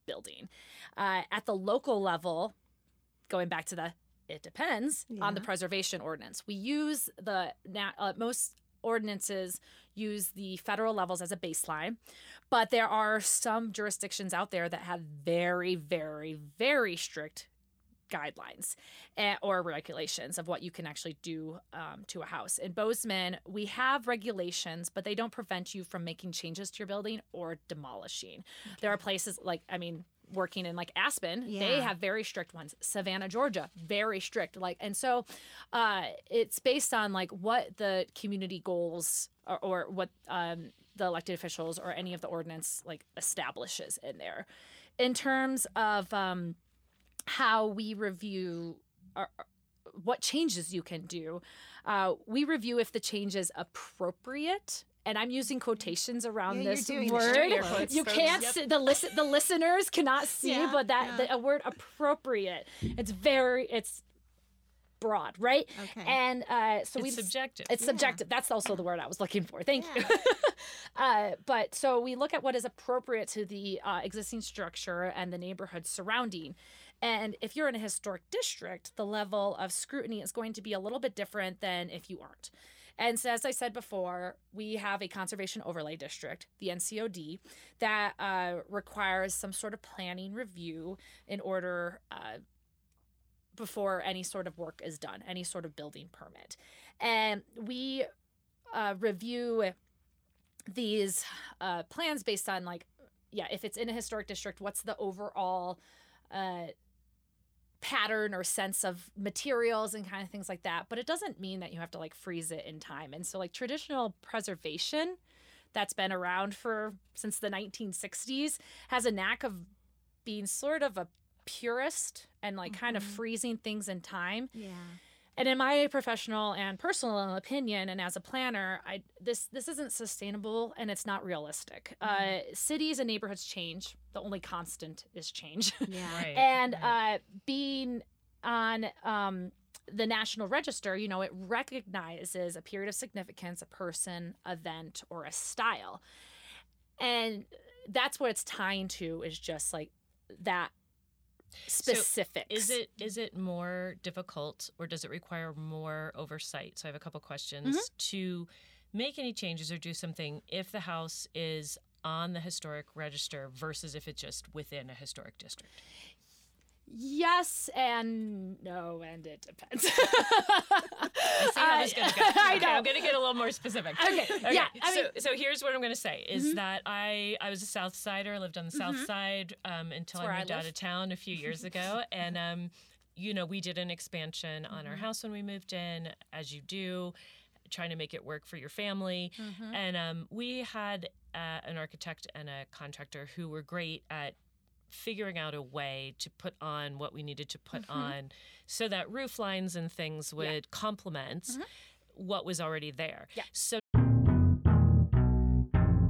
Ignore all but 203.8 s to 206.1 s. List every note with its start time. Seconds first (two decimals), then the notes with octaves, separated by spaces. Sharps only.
203.94 D1 A#2 C4
204.25 F#1 F2 B3
204.65 E2 A#2 D#3 G#3
205.12 B1 B2
205.74 A1 F2 A2 C3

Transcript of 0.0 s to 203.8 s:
building. Uh, at the local level, going back to the it depends on the preservation ordinance. We use the uh, most ordinances use the federal levels as a baseline, but there are some jurisdictions out there that have very, very, very strict guidelines eh, or regulations of what you can actually do um, to a house. In Bozeman, we have regulations, but they don't prevent you from making changes to your building or demolishing. There are places like, I mean, working in like Aspen, they have very strict ones. Savannah, Georgia, very strict. Like, and so uh, it's based on like what the community goals or, or what um, the elected officials or any of the ordinance like establishes in there. In terms of um, how we review our, what changes you can do. Uh, we review if the change is appropriate. And I'm using quotations around Yeah, this word. You can't Yep. see the listen. The listeners cannot see, Yeah, but that yeah. the a word appropriate. It's very. It's broad, right? Okay. And uh, so we subjective. It's subjective. That's also the word I was looking for. Thank you. uh, but so we look at what is appropriate to the uh, existing structure and the neighborhood surrounding. And if you're in a historic district, the level of scrutiny is going to be a little bit different than if you aren't. And so, as I said before, we have a conservation overlay district, the NCOD, that uh, requires some sort of planning review in order uh, before any sort of work is done, any sort of building permit. And we uh, review these uh, plans based on, like, yeah, if it's in a historic district, what's the overall uh, pattern or sense of materials and kind of things like that. But it doesn't mean that you have to like freeze it in time. And so, like, traditional preservation that's been around for since the 1960s has a knack of being sort of a purist and like kind of freezing things in time. Yeah. And in my professional and personal opinion, and as a planner, I this this isn't sustainable and it's not realistic. Uh, cities and neighborhoods change. The only constant is change. Yeah. Right. and uh, being on um, the National Register, you know, it recognizes a period of significance, a person, event, or a style, and that's what it's tying to is just like that specifics. Is it is it more difficult or does it require more oversight? So I have a couple questions Mm-hmm. to make any changes or do something if the house is on the historic register versus if it's just within a historic district. Yes and no, and it depends. See how this is gonna go. I Okay, know. I'm going to get a little more specific. Okay, yeah, I so, mean- Mm-hmm. so here's what I'm going to say is that I I was a South Sider, lived on the South Side um, until I I moved out of town a few years ago, and um, you know we did an expansion on Mm-hmm. our house when we moved in, as you do, trying to make it work for your family, Mm-hmm. and um, we had uh, an architect and a contractor who were great at figuring out a way to put on what we needed to put mm-hmm. on so that roof lines and things would complement mm-hmm. what was already there. Yeah. So